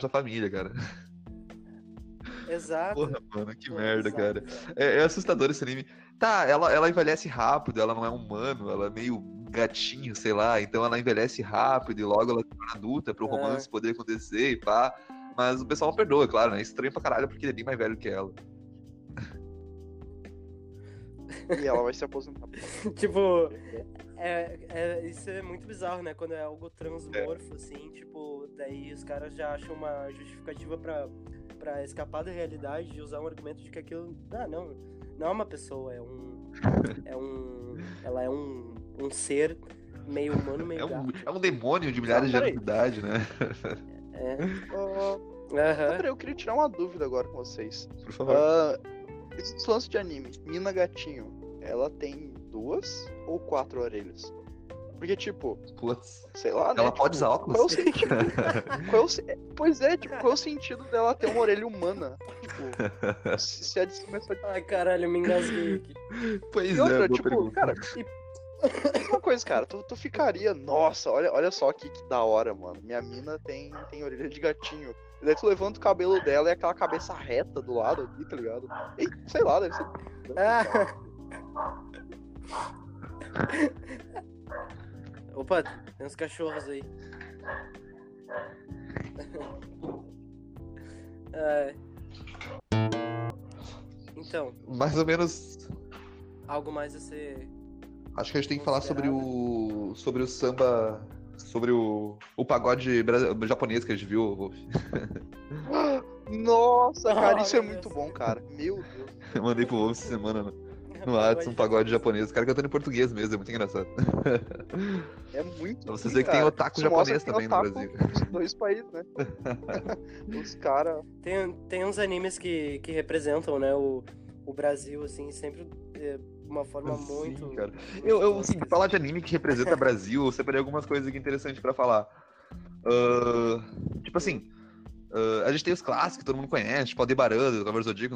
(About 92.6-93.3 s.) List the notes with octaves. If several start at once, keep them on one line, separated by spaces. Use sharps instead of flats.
A2
A#2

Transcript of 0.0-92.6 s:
da família, cara. Exato. Porra, mano, que merda, exato, cara. exato. É, é assustador esse anime. Tá, ela, ela envelhece rápido, ela não é humano, ela é meio gatinho, sei lá. Então ela envelhece rápido e logo ela se torna adulta pro É. romance poder acontecer e pá. Mas o pessoal não perdoa, claro, né? É estranho pra caralho porque ele é bem mais velho que ela. E ela vai se aposentar. tipo, é, é- isso é muito bizarro, né? Quando é algo transmorfo, assim, tipo, daí os caras já acham uma justificativa pra, pra escapar da realidade e usar um argumento de que aquilo. Ah, não, não é uma pessoa, é um. É um. Ela é um, um ser meio humano, meio É um, gato. é um demônio de milhares de Não, anos de idade, né? É. Ah, Aham. Peraí, eu queria tirar uma dúvida agora com vocês. Por favor. Ah, esse lance de anime, Mina Gatinho, ela tem duas ou quatro orelhas? Porque, tipo, Putz. sei lá, né? Ela tipo, pode usar óculos? Qual é o sentido? Qual é o Pois é, tipo, qual é o sentido dela ter uma orelha humana? Tipo, se, se a de cima é só de Ai, caralho, eu me engasguei aqui. Pois E outra, é, boa tipo, pergunta. cara, uma coisa, cara, tu, tu ficaria, nossa, olha, olha só que, que da hora, mano. Minha mina tem, tem orelha de gatinho. E daí tu levanta o cabelo dela e aquela cabeça reta do lado ali, tá ligado? E, sei lá, deve ser. Ah. Opa, tem uns cachorros aí. É.